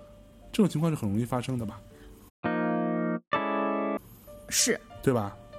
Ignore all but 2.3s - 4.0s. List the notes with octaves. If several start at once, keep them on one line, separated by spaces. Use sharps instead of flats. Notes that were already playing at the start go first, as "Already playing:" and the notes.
F3 A#3 D#4
G#3 C#4 E4 A4 D5